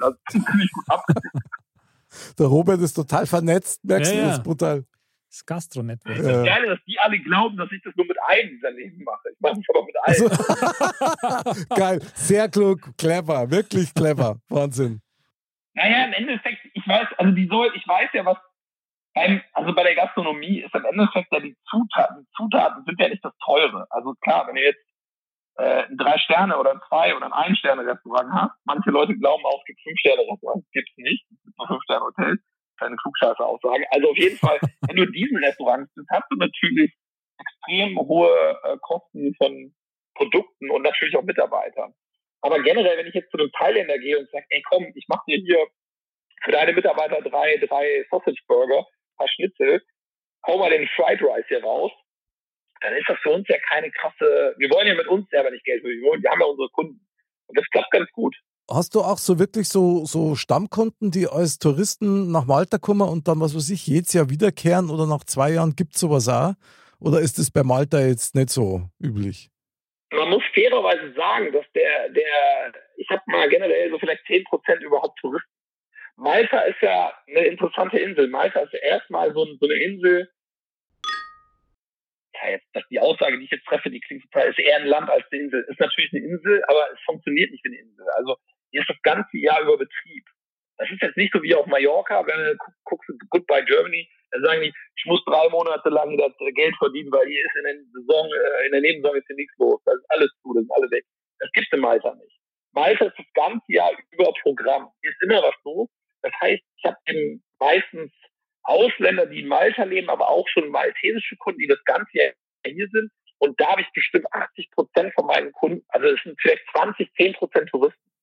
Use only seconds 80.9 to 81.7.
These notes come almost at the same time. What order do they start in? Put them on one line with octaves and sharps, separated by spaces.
D#6 A#6 G#6